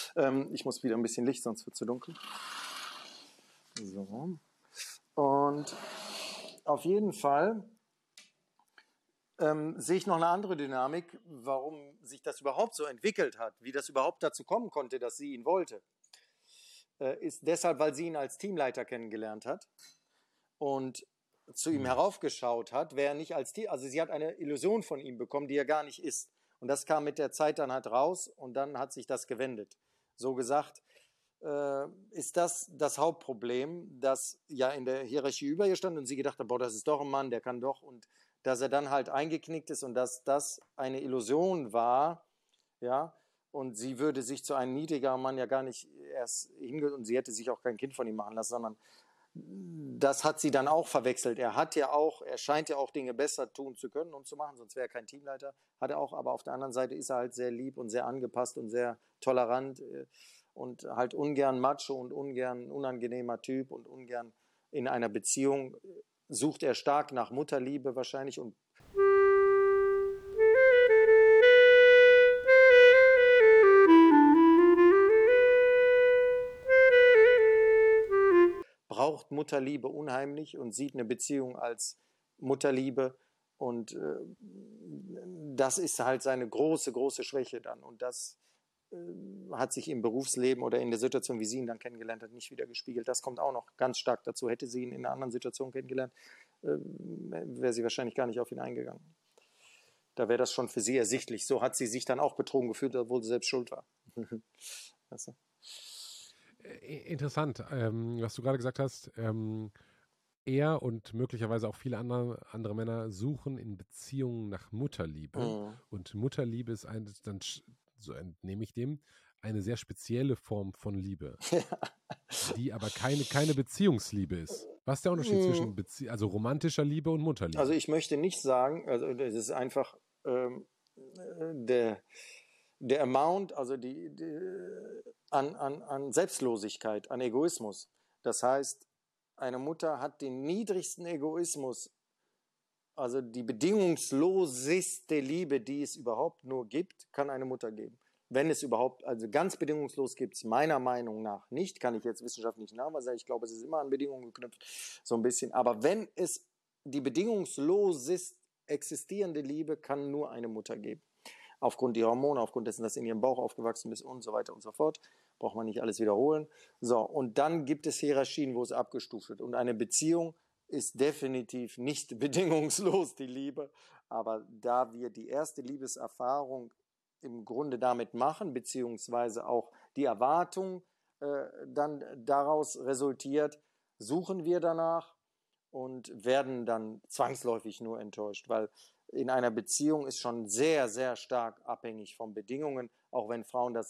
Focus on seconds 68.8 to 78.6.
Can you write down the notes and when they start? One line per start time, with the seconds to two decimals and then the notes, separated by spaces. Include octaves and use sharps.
68.96 G4
70.37 A4
70.55 C5
70.72 B4
70.89 A4
71.06 A4
71.42 B4
72.47 C5
72.71 B4
72.94 C5
73.17 B4
73.41 A4
73.63 G4
73.87 E4
74.11 D4
74.35 E4
74.58 F4
74.76 F4
74.92 G4
75.09 A4
75.28 B4
76.67 C5
76.90 B4
77.15 A4
77.26 B4
77.38 A4
78.08 G4
78.32 F4